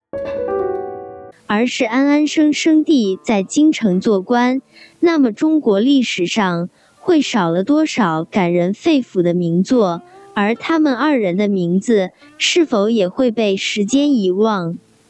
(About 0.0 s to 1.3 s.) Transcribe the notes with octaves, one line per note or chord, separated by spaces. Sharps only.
C#5
C#5
B4
G4
F#4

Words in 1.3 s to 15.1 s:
而是安安生生地在京城做官，那么中国历史上会少了多少感人肺腑的名作？而他们二人的名字是否也会被时间遗忘？